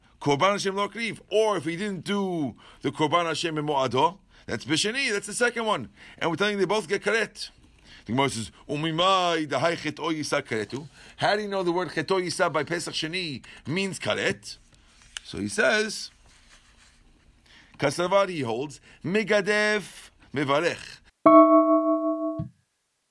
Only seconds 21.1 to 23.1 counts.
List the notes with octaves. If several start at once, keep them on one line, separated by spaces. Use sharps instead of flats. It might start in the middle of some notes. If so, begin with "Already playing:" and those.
D#4 E5 C#6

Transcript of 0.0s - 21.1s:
korban Hashem lo akriv. Or if he didn't do the korban Hashem in mo'ado, that's b'sheni, that's the second one. And we're telling you they both get karet. The Gemara says, "Umimai dahai cheto yisa karetu." How do you know the word cheto yisa by Pesach Sheni means karet? So he says, Kasavar he holds megadef mevarech.